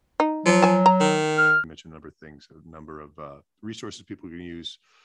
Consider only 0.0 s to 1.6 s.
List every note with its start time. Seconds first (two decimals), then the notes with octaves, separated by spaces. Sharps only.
0.20 D#4
0.46 F3 F#3
0.62 G#5 A5
0.86 A#5
1.01 D#3
1.38 F6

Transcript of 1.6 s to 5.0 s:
mentioned a number of things, a number of uh, resources people can use,